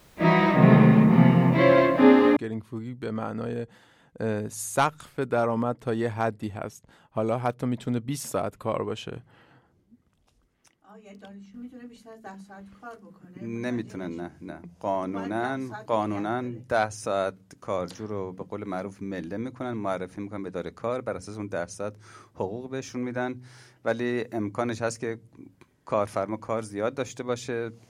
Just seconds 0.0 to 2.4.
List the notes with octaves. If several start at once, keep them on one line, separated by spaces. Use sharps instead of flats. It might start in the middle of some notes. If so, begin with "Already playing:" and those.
E3 F3 G3 D#4 E4 F#4
C3 D#3 E3 F#3 G#3 A3
C3 E3 F3 A#3
C#4 E4 F4 C5 C#5
A#3 C4 D4 G#4